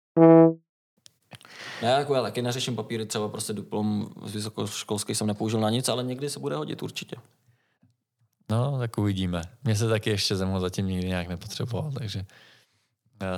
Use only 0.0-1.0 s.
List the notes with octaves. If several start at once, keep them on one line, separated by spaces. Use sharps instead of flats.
E3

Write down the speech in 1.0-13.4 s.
Ne, jako já taky neřeším papíry, třeba prostě diplom vysokoškolský jsem nepoužil na nic, ale někdy se bude hodit určitě. No, tak uvidíme. Mě se taky ještě zemho zatím nikdy nějak nepotřeboval, takže já